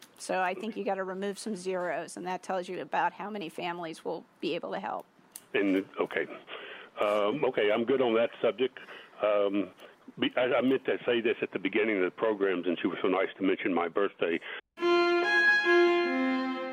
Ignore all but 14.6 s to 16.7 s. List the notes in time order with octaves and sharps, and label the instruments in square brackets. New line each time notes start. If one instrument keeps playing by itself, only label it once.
[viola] F4
G#5
F4
C4